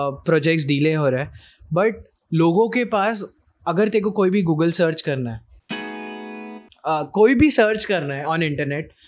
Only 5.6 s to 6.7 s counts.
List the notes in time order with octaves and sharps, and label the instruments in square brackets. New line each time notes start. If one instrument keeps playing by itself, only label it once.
[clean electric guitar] A3 B3 D#4 F#4 G#4